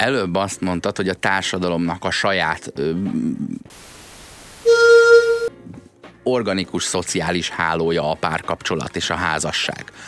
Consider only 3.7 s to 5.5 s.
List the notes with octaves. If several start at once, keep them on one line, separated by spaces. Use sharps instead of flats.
A#4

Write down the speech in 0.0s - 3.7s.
Előbb azt mondtad, hogy a társadalomnak a saját ö,